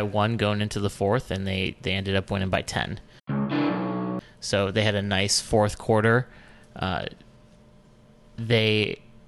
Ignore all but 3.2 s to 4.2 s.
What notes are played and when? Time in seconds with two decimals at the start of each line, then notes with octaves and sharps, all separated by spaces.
3.29 C#2
3.51 E3 D4
3.68 B1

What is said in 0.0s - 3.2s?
one going into the fourth, and they they ended up winning by ten.